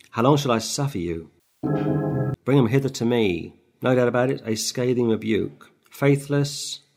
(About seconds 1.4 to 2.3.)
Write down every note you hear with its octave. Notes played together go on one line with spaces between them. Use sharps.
D3 D#3 G3 C4 E4 G#4
D3
C3